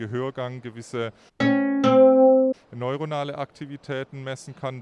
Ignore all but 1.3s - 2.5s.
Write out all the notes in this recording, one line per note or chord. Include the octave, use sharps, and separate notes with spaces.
C#4
C4